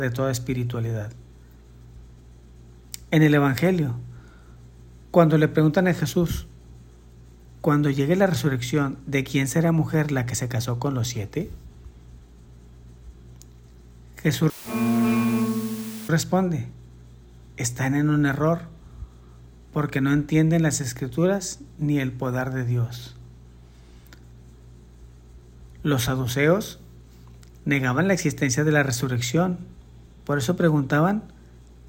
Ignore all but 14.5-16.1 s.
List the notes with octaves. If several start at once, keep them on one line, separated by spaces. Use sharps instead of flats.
A#2 A3
A3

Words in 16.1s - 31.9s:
responde, están en un error porque no entienden las escrituras ni el poder de Dios. Los saduceos negaban la existencia de la resurrección, por eso preguntaban,